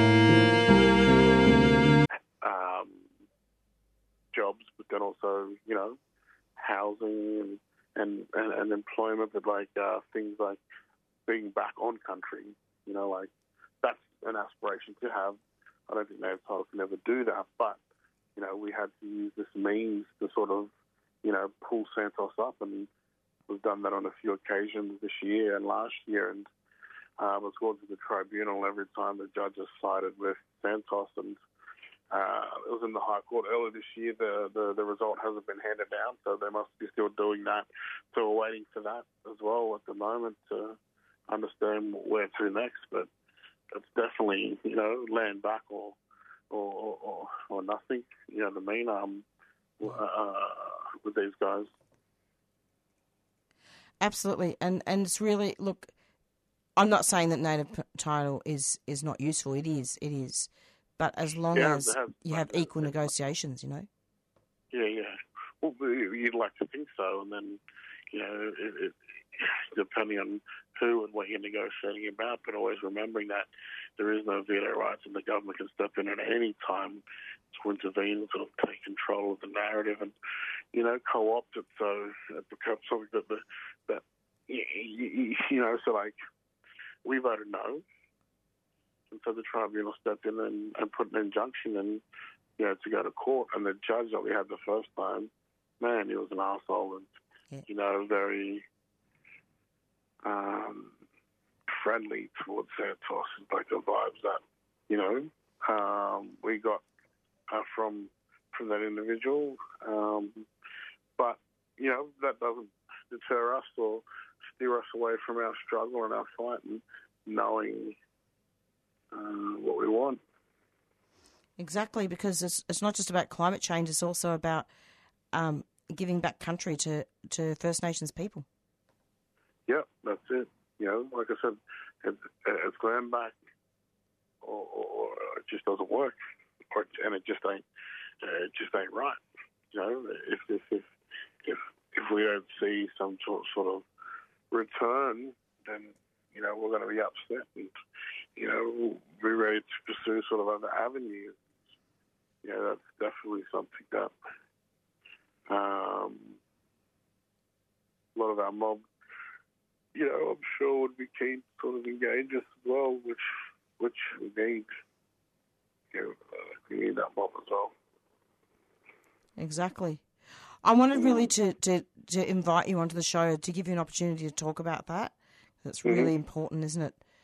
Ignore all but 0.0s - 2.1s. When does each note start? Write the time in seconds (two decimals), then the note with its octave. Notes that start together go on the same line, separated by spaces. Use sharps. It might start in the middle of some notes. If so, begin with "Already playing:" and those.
Already playing: A2 A#3
0.29 F3
0.68 C2
1.07 C3
1.46 D2
1.85 D3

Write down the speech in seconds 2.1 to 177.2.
um, jobs, but then also, you know, housing and and, and, and employment, but like uh, things like being back on country. You know, like that's an aspiration to have. I don't think native title can ever do that, but you know, we had to use this means to sort of, you know, pull Santos up, and we've done that on a few occasions this year and last year, and um, it's gone to the tribunal every time the judge has sided with Santos, and uh, it was in the High Court earlier this year. The, the the result hasn't been handed down, so they must be still doing that. So we're waiting for that as well at the moment to understand where to next. But it's definitely you know land back or or or, or nothing. You know what I mean? Um, uh, with these guys. Absolutely, and and it's really look. I'm not saying that native title is is not useful. It is, it is, but as long Yeah, as have- you have equal negotiations, you know. Yeah, yeah. Well, you'd like to think so, and then you know, it, it, depending on who and what you're negotiating about, but always remembering that there is no veto rights, and the government can step in at any time to intervene and sort of take control of the narrative and you know co-opt it so it becomes something that the that you, you, you know so like we voted no. And so the tribunal stepped in and, and put an injunction in, you know, to go to court. And the judge that we had the first time, man, he was an asshole and, you know, very um, friendly towards Santos. And like the vibes that, you know, um, we got uh, from from that individual. Um, but, you know, that doesn't deter us or steer us away from our struggle and our fight and knowing uh, what we want. Exactly, because it's it's not just about climate change; it's also about um, giving back country to, to First Nations people. Yeah, that's it. You know, like I said, it, it's going back, or, or it just doesn't work, or, and it just ain't, uh, it just ain't right. You know, if if if if, if we don't see some sort sort of return, then you know we're going to be upset, and you know be ready to pursue sort of other avenues. You know, that's definitely something that um, a lot of our mob you know, I'm sure would be keen to sort of engage us as well, which which we need. You know, uh, we need that mob as well. Exactly. I wanted really to, to, to invite you onto the show to give you an opportunity to talk about that. That's really Mhm. important, isn't it?